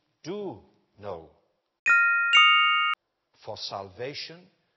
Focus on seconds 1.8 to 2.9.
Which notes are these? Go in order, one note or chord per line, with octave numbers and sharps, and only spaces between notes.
F6 A#6 D#7
D#6 C#7 F7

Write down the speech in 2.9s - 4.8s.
For salvation